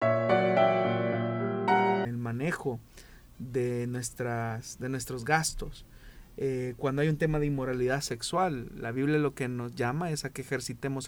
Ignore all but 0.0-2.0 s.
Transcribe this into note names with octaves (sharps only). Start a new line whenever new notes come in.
A#2 C#5 E5
F#3 D5 F#5
F#3 E5 G5
A#2
A#2
G3
G3 F#5 A#5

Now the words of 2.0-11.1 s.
el manejo de, nuestras, de nuestros gastos. Eh, cuando hay un tema de inmoralidad sexual, la Biblia lo que nos llama es a que ejercitemos